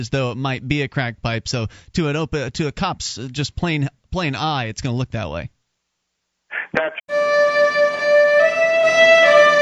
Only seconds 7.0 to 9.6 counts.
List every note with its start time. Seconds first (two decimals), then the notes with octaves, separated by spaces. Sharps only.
7.11 D5
7.96 D5
8.39 E5
8.83 E5
9.25 D5